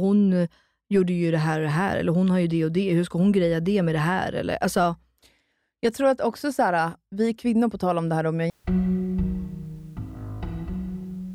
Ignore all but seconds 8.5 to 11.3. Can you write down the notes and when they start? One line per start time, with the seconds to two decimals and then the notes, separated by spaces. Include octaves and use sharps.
8.67 F#3
9.18 D#3
9.97 G#1
10.43 E3
10.68 F#3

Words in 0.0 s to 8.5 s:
hon gjorde ju det här och det här, eller hon har ju det och det, hur ska hon greja det med det här? Eller, alltså, Jag tror att också så här, vi kvinnor, på tal om det här om jag